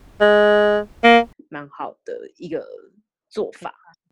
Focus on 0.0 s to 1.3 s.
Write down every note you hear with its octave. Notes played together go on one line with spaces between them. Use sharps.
G#3
A#3